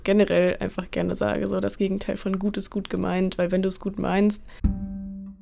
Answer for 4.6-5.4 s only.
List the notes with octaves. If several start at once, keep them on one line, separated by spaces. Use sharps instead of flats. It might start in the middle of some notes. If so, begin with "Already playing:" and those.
G3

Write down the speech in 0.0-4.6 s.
generell einfach gerne sage, so das Gegenteil von gut ist gut gemeint, weil wenn du es gut meinst,